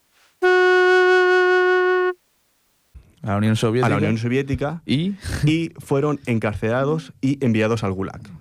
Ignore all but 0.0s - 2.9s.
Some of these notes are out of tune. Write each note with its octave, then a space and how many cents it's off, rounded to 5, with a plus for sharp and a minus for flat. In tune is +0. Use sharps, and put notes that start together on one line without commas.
F#4 -20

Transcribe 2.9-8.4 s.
a la Unión Soviética, a la Unión Soviética ¿Y? y fueron encarcelados y enviados al Gulag